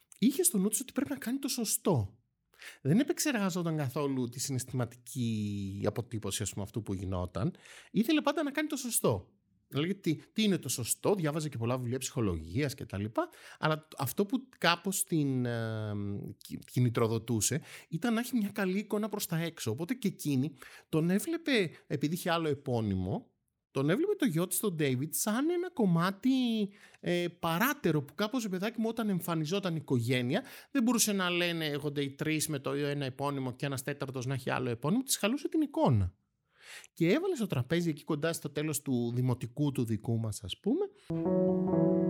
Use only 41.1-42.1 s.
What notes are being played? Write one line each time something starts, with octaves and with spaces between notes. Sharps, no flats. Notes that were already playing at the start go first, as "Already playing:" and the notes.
Already playing: E3
F#3
F#3
F#3
E3